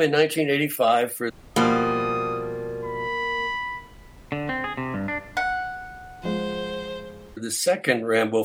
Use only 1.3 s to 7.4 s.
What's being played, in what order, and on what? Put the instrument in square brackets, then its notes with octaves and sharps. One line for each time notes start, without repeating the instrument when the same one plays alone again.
[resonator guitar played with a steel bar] B2 F3 G3 [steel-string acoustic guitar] A#3 [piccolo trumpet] D#6
[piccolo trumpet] B5
[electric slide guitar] D3
C4
G#4
C3
G2
D4
[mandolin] F#5
[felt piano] F3 G#3 [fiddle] C5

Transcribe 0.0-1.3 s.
in 1985 for